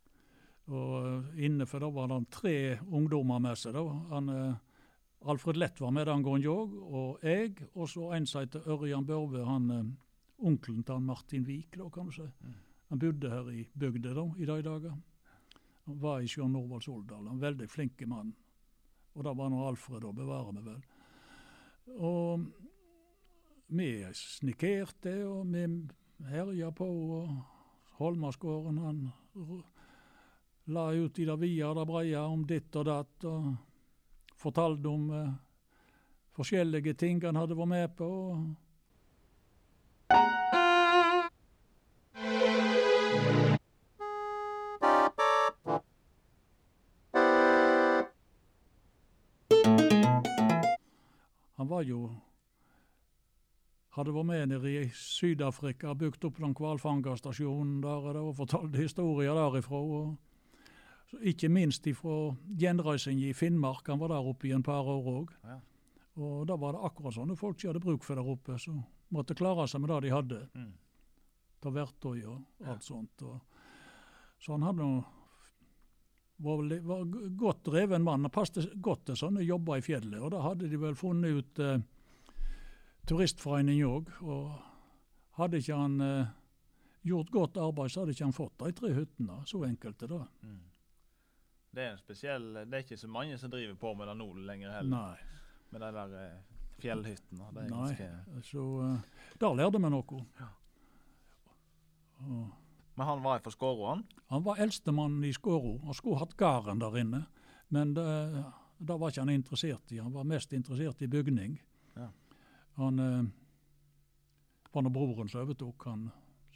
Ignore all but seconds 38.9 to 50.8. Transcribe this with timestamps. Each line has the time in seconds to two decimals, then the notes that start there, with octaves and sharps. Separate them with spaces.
40.11 F#5 A#5
40.52 F4
42.13 A3 B4 C5 G5
42.51 G#4 B4
43.07 A#2 D3 G#3
44.00 G#4
44.82 C#4 D#4 F4 G4 D5
45.19 A4 C#5 D5 A#5 D6
45.66 A#2 D3 E3
47.15 B3 E4 G4 C5 D5 F#5
49.51 A4
49.64 A2
49.78 D#4
49.90 G#3
50.03 B2
50.25 F#5
50.38 A2
50.49 E3
50.63 F5